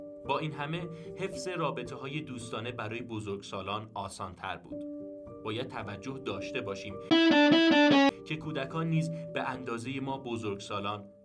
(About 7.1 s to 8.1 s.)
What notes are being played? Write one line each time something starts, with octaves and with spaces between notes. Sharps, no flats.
E4
D4
E4
D4
C#4